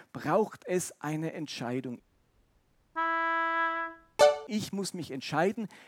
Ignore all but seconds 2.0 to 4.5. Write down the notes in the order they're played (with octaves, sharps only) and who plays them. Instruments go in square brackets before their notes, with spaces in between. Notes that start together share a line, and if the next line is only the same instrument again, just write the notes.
[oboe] E4
[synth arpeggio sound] A4 D5 F#5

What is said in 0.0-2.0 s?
braucht es eine Entscheidung.